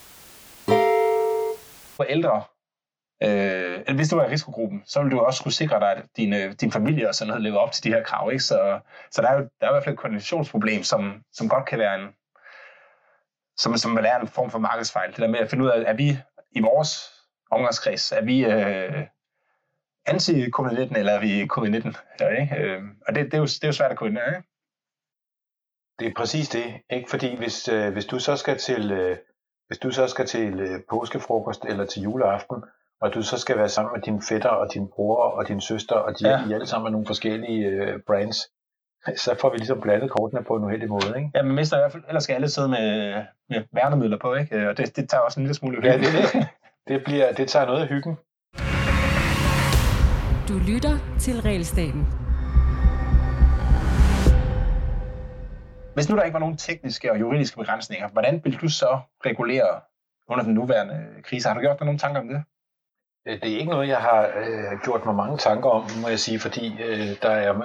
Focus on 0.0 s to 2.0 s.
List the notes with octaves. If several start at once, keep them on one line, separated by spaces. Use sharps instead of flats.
G4 A4 A#4 F5